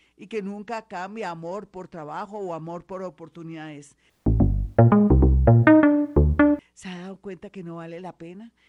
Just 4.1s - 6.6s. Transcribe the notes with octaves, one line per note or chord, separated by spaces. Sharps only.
A1
G1
A#2
G#3
C2
C2
A#2
D#4
D4
D2
D4